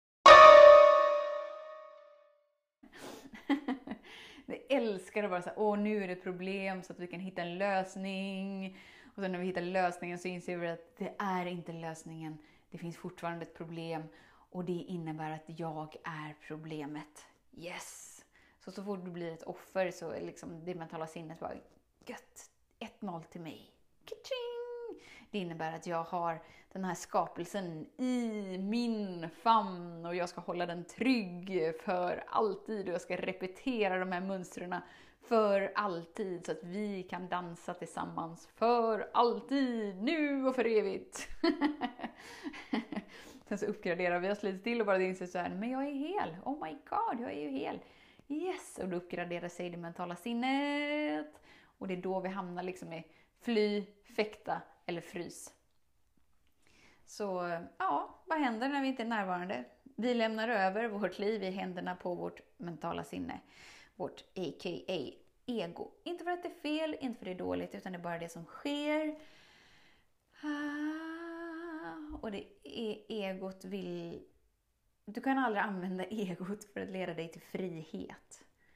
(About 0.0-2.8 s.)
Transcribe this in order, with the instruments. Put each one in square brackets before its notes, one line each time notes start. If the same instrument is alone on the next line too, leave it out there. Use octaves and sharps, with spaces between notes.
[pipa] D5 D#5 C#6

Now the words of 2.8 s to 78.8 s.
Vi älskar att vara så här, åh nu är det ett problem så att vi kan hitta en lösning. Och sen när vi hittar lösningen så inser vi att det är inte lösningen. Det finns fortfarande ett problem och det innebär att jag är problemet. Yes! Så så fort du blir ett offer så är liksom det mentala sinnet bara, gött, 1-0 till mig. Ka-ching! Det innebär att jag har den här skapelsen i min famn och jag ska hålla den trygg för alltid och jag ska repetera de här mönstren för alltid så att vi kan dansa tillsammans för alltid, nu och för evigt. Sen så uppgraderar vi oss lite till och bara inser så här, men jag är hel, oh my god, jag är ju hel. Yes! Och då uppgraderar sig det mentala sinnet. Och det är då vi hamnar liksom i fly, fäkta, eller frys. Så ja, vad händer när vi inte är närvarande? Vi lämnar över vårt liv i händerna på vårt mentala sinne, vårt a.k.a. ego. Inte för att det är fel, inte för att det är dåligt, utan det är bara det som sker. Ah, och det är egot vill... Du kan aldrig använda egot för att leda dig till frihet.